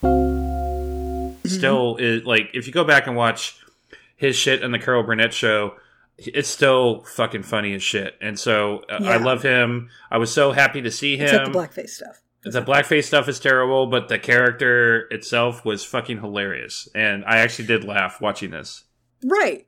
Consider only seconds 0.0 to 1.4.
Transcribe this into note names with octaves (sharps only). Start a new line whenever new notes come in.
C#2 C4 F#4 F5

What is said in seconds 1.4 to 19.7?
still is. Like if you go back and watch his shit on the Carol Burnett show, it's still fucking funny as shit. And so uh, I love him. I was so happy to see him. Except the blackface stuff. The blackface stuff is terrible, but the character itself was fucking hilarious, and I actually did laugh watching this. Right.